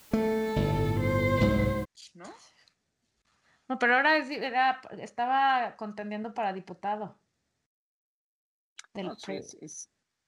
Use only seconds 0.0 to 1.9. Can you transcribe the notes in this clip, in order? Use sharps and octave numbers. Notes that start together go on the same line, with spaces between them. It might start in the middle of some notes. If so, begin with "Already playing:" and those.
A3 A4
G1 A2
C5
C2 G#2 F#3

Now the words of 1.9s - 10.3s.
¿no? No, pero ahora era, estaba contendiendo para diputado. no, es,